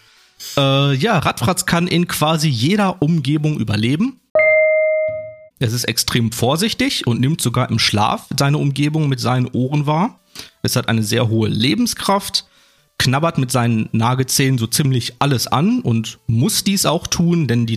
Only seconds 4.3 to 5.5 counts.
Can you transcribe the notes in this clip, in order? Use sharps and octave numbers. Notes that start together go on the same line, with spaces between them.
D#5 C7